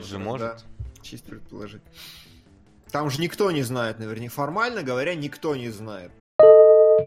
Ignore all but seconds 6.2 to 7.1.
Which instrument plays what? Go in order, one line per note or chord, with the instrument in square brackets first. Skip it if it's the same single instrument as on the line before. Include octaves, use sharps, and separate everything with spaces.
[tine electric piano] A4 D#5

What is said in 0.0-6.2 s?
же да, может. чисто предположить. Там же никто не знает, наверняка. Формально говоря, никто не знает.